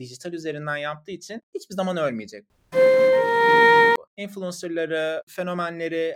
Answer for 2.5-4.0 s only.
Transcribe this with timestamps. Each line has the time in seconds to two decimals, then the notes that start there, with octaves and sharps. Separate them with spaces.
2.74 C5
3.17 A#4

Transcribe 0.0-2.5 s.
dijital üzerinden yaptığı için hiçbir zaman ölmeyecek